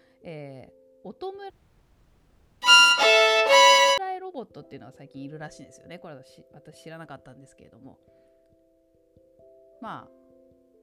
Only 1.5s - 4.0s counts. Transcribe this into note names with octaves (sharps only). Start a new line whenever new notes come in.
B5 F6
A4 E5
C#5 B5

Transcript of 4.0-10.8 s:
いロボットっていうのが最近いるらしいんですよねこれ私私知らなかったんですけれどもまあ